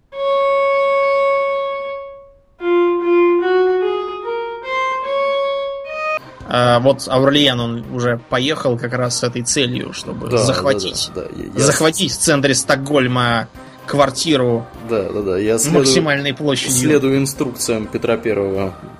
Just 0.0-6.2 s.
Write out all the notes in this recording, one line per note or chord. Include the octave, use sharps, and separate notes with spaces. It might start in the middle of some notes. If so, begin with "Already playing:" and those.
C#5
F4
F4
F#4
G#4
A#4
C5
C#5
D#5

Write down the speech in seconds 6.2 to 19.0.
А вот Аурлиен, он уже поехал как раз с этой целью, чтобы да, захватить, да, да, да. Я... захватить в центре Стокгольма квартиру да, да, да. Я следую, максимальной площадью. Следую инструкциям Петра Первого.